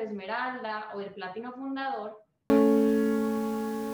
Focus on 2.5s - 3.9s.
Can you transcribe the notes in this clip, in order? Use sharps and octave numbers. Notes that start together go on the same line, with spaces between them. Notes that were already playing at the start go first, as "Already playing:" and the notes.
Already playing: A3 C#4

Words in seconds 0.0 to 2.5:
Esmeralda o el Platino Fundador,